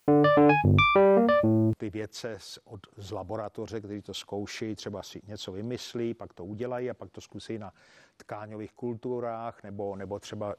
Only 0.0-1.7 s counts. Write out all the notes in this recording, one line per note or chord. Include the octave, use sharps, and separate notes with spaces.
D3
D5
D3
G#5
G1
D6
G3
A#3
D5
A2